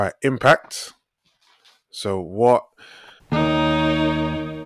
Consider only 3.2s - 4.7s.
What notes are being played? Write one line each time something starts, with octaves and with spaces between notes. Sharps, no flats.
D#2 D#4 A#4 C#5